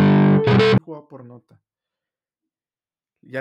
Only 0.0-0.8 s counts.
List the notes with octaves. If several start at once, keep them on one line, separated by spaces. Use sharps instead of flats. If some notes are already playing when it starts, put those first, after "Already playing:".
Already playing: D3 G3 A4
B2 G3 G#4
A4